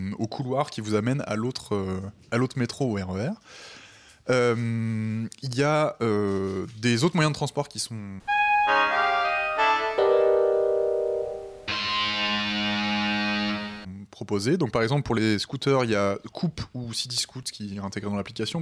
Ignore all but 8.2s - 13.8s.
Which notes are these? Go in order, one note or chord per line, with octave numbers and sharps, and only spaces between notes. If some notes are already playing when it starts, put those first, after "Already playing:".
G#5
G#3 C#4 D#4
G4 F5
D#5
D4 E4 A4
G4 A#4 B4 D5 D#5 F#5
G#2 C6